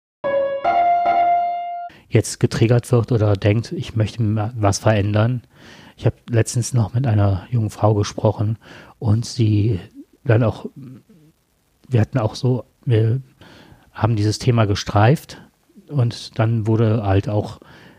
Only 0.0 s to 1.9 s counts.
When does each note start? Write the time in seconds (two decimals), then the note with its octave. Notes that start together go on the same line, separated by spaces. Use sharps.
0.24 C#5
0.64 F5
1.05 F5